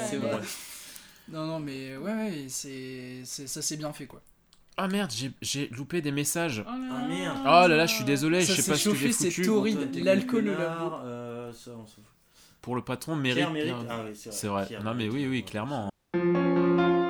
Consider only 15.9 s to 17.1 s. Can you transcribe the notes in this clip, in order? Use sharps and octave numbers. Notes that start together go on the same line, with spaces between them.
F3
C#4
F3
F4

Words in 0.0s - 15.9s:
C'est vrai. Non, non, mais ouais, ouais, c'est, c'est- ça s'est bien fait quoi. Ah merde, j'ai- j'ai loupé des messages. Oh là Ah, merde. Oh là là, je suis désolé, Ça je sais pas ce que chauffé, j'ai c'est foutu. torride. Antoine, t'es l'alcool, le euh, ça, on s'en fout. Pour le patron, mérite. Pierre mérite. bien- Ah oui, c'est vrai. C'est non mais oui, oui, clairement.